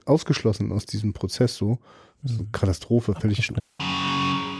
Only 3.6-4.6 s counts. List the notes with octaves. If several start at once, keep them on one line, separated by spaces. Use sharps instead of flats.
F#2 C#3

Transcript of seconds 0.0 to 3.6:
ausgeschlossen aus diesem Prozess, so. mhm. Katastrophe, völlig,